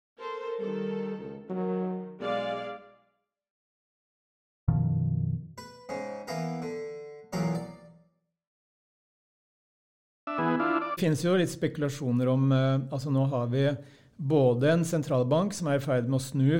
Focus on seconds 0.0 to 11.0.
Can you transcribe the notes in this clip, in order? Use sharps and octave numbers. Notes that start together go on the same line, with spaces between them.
A4 A#4 C5
D#3 G3 A4
C#2
D#3 F#3
B1 G#3 D5 F5
F#2 B2 D#3 F3
B4
G#2 C#3
E3 A#3 B3 A#4
D3
B1 E2 A#2 F#3 A#3 A#4
D5
D4 E5
E3 B3 G#4
D4 E4 F4
D5